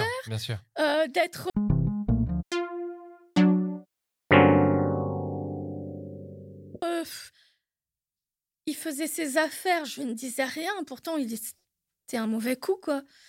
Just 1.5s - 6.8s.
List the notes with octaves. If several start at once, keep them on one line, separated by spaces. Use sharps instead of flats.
G#3
G1 C3 E3
G#3
B1 A#2 A3 A#3
D2 F3
F4
F#3 D4
G2 D3 F#3 A#3 C4 C#4